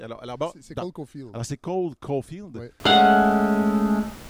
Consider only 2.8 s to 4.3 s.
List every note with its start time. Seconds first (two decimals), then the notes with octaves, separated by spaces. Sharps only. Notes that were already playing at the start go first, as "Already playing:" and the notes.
2.85 G#3 A3 C#4 F5 F#5